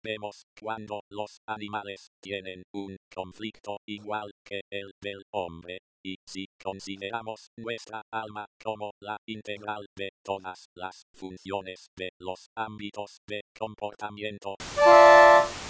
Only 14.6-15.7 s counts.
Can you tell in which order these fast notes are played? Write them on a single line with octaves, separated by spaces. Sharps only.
D5 A5 F4 E5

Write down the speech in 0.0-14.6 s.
vemos cuando los animales tienen un conflicto igual que el del hombre. Y si consideramos nuestra alma como la integral de todas las funciones de los ámbitos de comportamiento